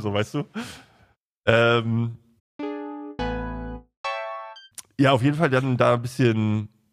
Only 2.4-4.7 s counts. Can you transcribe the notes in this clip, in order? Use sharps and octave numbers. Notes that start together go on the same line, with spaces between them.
D4 G#4
A1 A3 B3 B4 G#5 F#6
C#5 E5 G5 A5 C#6 E6
G6